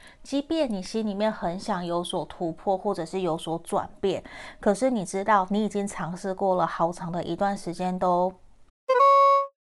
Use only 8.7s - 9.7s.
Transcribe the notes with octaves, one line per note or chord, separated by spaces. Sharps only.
C5
B4
C#5